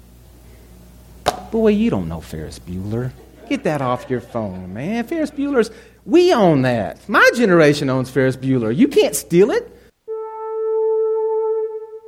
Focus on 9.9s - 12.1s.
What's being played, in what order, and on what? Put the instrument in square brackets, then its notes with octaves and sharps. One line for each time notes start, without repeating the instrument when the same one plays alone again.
[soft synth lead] A4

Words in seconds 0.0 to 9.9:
Boy, you don't know Ferris Bueller. Get that off your phone, man. Ferris Bueller's, we own that. My generation owns Ferris Bueller. You can't steal it.